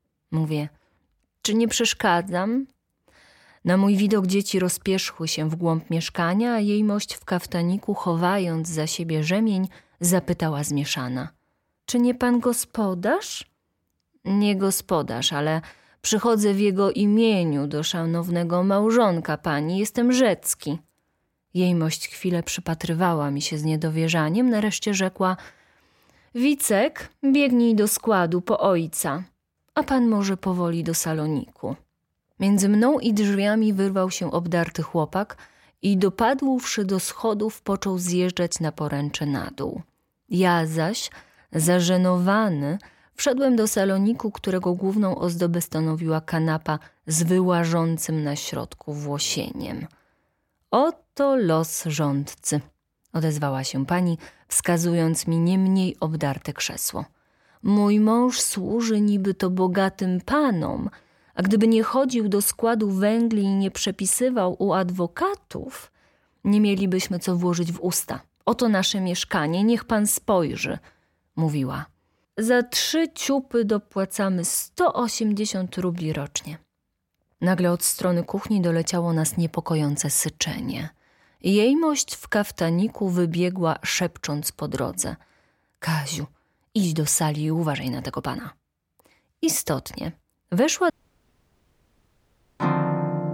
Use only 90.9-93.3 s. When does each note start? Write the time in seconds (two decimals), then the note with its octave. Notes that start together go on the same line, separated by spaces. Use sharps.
92.60 D3 D#3 F3 C4